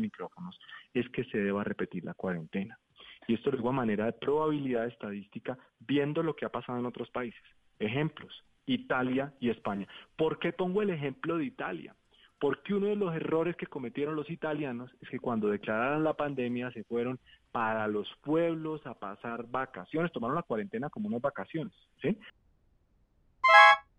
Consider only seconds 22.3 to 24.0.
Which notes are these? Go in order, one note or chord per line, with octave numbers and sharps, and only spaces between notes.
E5 G#5 C6 C#6